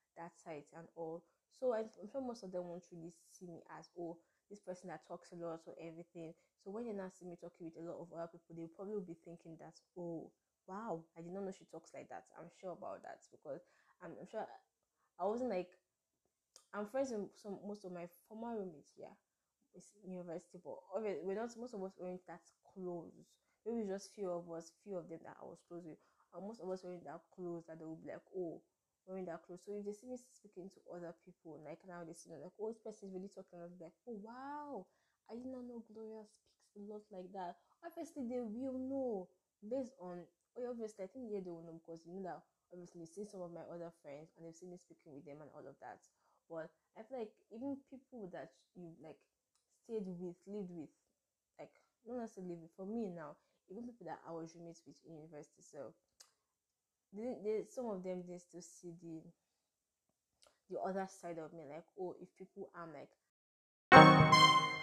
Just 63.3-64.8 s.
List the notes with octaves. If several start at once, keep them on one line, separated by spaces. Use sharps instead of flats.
D#3 F#3 C4 F#4 C#6
C6